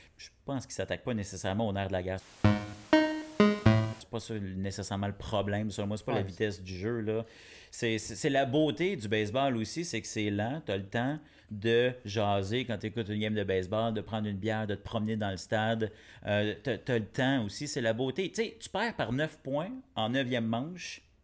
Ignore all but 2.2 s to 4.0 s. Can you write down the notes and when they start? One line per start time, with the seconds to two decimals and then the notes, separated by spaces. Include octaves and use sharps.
2.45 G#2
2.93 D#4
3.40 G#3
3.66 A2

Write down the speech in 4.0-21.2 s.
C'est pas ça nécessairement le problème. Selon moi, c'est pas la vitesse du jeu. là. C'est la beauté du baseball aussi, c'est que c'est lent. Tu as le temps de jaser quand tu écoutes une game de baseball, de prendre une bière, de te promener dans le stade. Euh, tu as, le temps aussi, c'est la beauté. Tu sais, tu perds par 9 points en 9e manche,